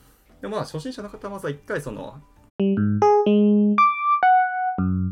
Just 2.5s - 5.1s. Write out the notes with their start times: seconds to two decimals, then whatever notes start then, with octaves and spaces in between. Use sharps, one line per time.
2.60 G3
2.77 G#2
3.02 G#4
3.26 G#3
3.78 D6
4.23 F#5
4.78 F#2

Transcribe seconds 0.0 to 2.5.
で、まあ、初心者の方はまずは一回その、